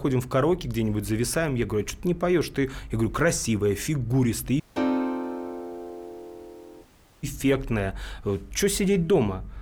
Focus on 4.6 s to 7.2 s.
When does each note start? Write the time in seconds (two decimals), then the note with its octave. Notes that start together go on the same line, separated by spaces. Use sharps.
4.76 C4 D#4 F4 A4 C5 D5